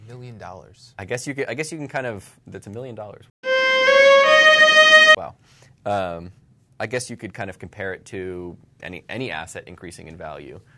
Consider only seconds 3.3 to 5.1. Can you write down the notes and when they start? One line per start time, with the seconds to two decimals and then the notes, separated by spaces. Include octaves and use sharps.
3.46 C5
3.87 C#5
4.27 D#5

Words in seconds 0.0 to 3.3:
Million dollars. I guess you could. I guess you can kind of. That's a million dollars.